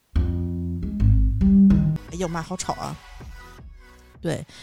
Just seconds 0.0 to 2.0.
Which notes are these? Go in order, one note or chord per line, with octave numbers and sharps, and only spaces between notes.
F2
G#3
G#1
G3
D#3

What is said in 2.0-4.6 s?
哎呦妈，好吵啊！对，